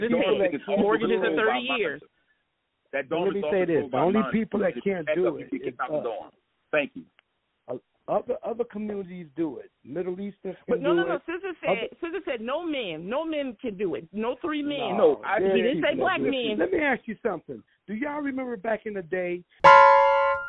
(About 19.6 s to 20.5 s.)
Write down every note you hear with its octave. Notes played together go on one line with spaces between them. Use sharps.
C#5 A5 B5 C6 F6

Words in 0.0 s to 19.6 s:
just said, can't mortgages are 30 years. That But dorm let me all say this: controlled the only people that can't do back up, it you get is out the us. Thank you. Other other communities do it. Middle Eastern can But no, no, no. it. Sister Other- said, Sister said, no men, no men can do it. No three men. No, I, he didn't say people black that do it. men. Let me ask you something. Do y'all remember back in the day